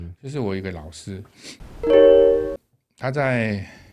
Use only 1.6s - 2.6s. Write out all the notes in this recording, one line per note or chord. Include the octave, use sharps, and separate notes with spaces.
D#4 G4 A#4 C#5